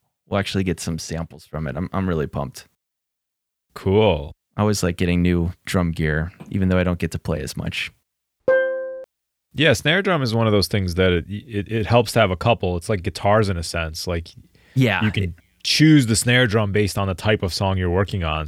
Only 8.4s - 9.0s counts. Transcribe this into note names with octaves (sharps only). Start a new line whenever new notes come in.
C5